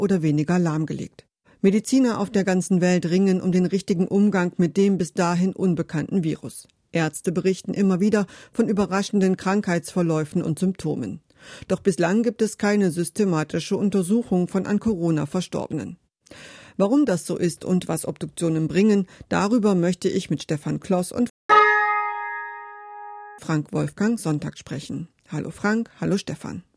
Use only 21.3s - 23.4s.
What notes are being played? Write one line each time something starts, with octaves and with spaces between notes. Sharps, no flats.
G#4 A#5 D#6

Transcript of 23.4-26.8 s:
Frank Wolfgang Sonntag sprechen. Hallo Frank, hallo Stefan.